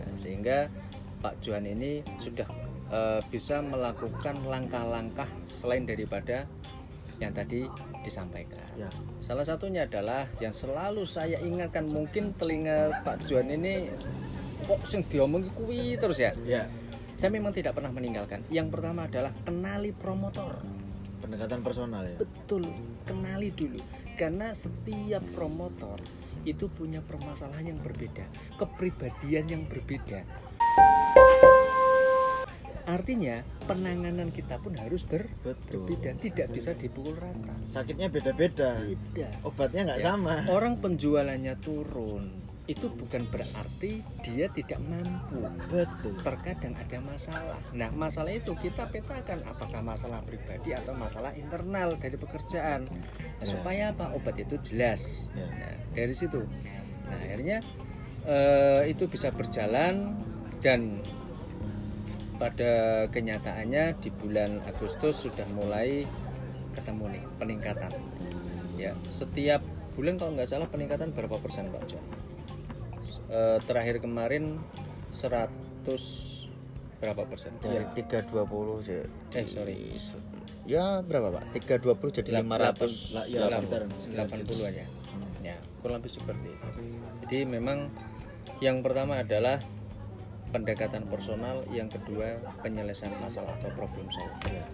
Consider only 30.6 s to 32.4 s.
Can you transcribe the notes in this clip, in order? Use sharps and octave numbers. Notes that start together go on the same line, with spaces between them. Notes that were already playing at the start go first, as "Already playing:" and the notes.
Already playing: A#5
G5
C5
C5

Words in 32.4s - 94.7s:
Artinya penanganan kita pun harus ber- Betul. berbeda, tidak bisa dipukul rata. Sakitnya beda-beda. Beda. Obatnya nggak Ya, sama. Orang penjualannya turun, itu bukan berarti dia tidak mampu. Betul. Terkadang ada masalah. Nah, masalah itu kita petakan apakah masalah pribadi atau masalah internal dari pekerjaan. Nah, Ya. Supaya apa? Obat itu jelas. Ya. Nah, dari situ. Nah, akhirnya eh, itu bisa berjalan dan pada kenyataannya di bulan Agustus sudah mulai ketemu nih peningkatan. Ya, setiap bulan kalau nggak salah peningkatan berapa persen Pak John? Eh, terakhir kemarin 100 berapa persen? dari 320 jadi Eh sorry, ya berapa pak 320 jadi 500 lah, ya, sekitar- sekitar 80 aja. Ya, kurang lebih seperti itu. Jadi memang yang pertama adalah pendekatan personal, yang kedua penyelesaian masalah atau problem solving.